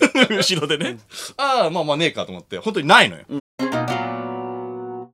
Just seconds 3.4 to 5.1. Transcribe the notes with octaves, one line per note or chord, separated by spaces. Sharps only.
C4 C#4 G#4
B2 A#3 D#4 F4
A#2 F#3 B3 F4 D5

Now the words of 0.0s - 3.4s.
後ろでね、ああ、まあまあねえかと思って、本当にないのよ。